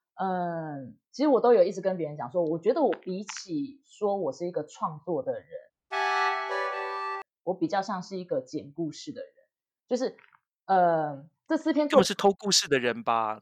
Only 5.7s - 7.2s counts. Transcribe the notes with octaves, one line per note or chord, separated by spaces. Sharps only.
G4 E5 F#5 G#5 A5
G4 B4 C#5 D5
G4 A5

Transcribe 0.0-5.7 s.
嗯，其实我都有一直跟别人讲说，我觉得我比起说我是一个创作的人，